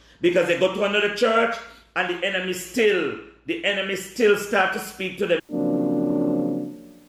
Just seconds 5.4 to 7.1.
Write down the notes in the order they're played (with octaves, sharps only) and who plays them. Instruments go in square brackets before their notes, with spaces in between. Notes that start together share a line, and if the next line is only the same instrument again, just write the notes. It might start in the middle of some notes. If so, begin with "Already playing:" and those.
[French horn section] C#3 F3 F#3 A#3 C4 D4